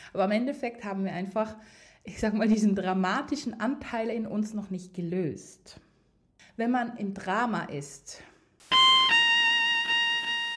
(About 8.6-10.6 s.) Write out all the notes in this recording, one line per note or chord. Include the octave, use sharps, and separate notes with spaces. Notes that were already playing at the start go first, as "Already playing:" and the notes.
C6
A#5
A#5
A#5